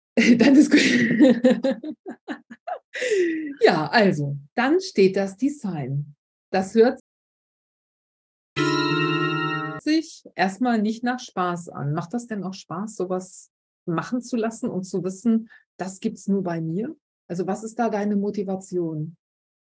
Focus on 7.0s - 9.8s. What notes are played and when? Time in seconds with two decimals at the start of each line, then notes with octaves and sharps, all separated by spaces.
8.57 D3 D#4 F4 G#4 B5 E6 F6 A#6
8.91 D#3